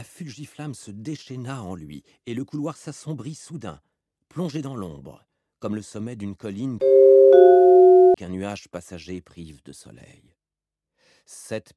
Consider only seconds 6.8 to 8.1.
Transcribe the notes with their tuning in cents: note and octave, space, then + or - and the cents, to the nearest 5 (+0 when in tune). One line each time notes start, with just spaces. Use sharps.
G4 +15 C5 +40
F#4 +0 F5 +0